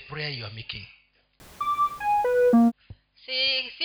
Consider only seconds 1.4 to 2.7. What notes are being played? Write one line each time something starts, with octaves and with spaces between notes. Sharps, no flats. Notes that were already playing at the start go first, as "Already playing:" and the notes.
D6
G#5
B4
A#3